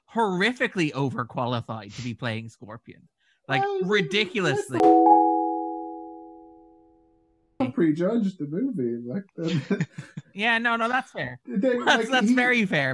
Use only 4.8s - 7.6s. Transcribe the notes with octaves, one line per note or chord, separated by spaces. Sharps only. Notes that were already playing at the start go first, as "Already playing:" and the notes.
Already playing: E4 G#4 B4 F#5
G#5